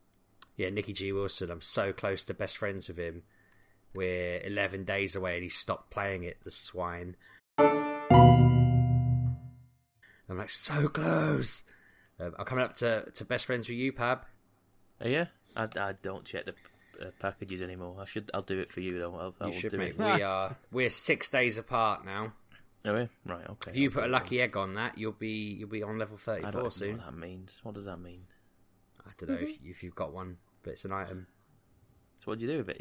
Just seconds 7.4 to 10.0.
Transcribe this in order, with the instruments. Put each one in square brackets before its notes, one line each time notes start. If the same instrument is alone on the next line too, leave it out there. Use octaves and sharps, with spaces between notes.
[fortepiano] D4 A4
[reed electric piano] D#2 B2 [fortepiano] F5 B5